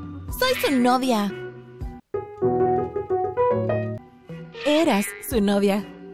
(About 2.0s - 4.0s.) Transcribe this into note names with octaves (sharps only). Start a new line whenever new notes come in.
G#4
E2 B2 F#3 F#4
F#4
G#4
G#4
F#4
G#4
B4
A2 F#3 C#5
D#5